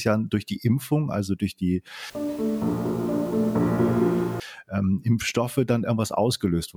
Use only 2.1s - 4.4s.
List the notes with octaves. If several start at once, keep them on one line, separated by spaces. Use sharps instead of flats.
D4
A3
A#1
A#2
D4
A3
A#1
A#2
F3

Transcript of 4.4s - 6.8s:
ähm, Impfstoffe dann irgendwas ausgelöst.